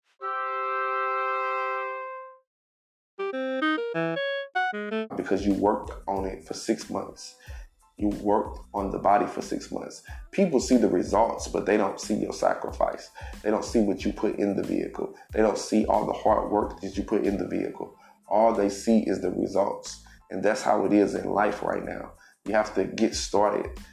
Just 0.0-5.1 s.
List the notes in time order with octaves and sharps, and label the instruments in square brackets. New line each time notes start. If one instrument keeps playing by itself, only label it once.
[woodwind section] G4 [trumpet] C5 [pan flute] E6
[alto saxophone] G4
C4
D#4
A#4
E3
C#5
F#5
G#3
A3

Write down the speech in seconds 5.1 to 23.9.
Because you worked on it for six months. You worked on the body for six months. People see the results, but they don't see your sacrifice. They don't see what you put in the vehicle. They don't see all the hard work that you put in the vehicle. All they see is the results. And that's how it is in life right now. You have to get started.